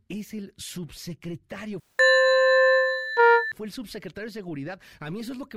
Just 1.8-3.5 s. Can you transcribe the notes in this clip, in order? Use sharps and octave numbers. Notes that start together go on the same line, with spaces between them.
C5 A6
A#4